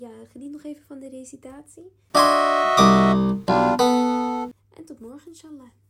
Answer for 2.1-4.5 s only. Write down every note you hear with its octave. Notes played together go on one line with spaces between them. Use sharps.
D4 F#4 D#5 E5 G#5 C6
C2 D6 D#6
B1 G3 D4 F4
B3 A4